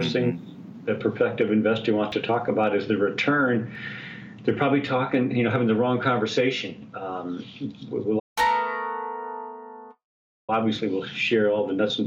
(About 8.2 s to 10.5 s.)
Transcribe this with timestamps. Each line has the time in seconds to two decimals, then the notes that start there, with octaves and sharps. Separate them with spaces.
8.37 A3 B3 A#4 A#5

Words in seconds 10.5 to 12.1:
obviously we'll share all the nuts and